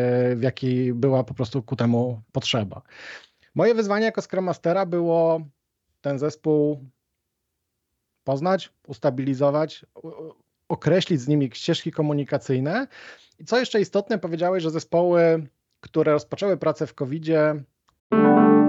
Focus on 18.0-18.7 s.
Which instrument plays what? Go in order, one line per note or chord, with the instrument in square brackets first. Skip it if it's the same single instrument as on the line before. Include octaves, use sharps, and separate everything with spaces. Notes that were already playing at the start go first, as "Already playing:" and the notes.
[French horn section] D3 G3 D4 [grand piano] A3
[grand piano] B3
A3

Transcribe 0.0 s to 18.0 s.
w jaki była po prostu ku temu potrzeba. Moje wyzwanie jako Scrum Mastera było ten zespół poznać, ustabilizować, określić z nimi ścieżki komunikacyjne. I co jeszcze istotne, powiedziałeś, że zespoły, które rozpoczęły pracę w COVID-zie,